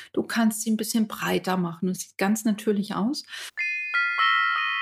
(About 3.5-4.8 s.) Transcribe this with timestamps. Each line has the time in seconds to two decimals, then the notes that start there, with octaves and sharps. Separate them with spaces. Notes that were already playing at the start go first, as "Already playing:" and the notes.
3.58 A6 C7 D#7
3.94 F6 B6 D#7
4.18 C#6 E6 A#6 E7 G7
4.56 D#6 F6 A#6 D#7